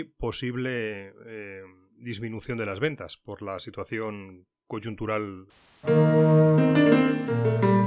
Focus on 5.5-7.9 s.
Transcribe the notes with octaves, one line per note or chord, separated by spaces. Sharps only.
D#3 A#3
C4
D4
A#3
C4
A#2 A#3
A3
G3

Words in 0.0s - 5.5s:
posible eh, disminución de las ventas por la situación coyuntural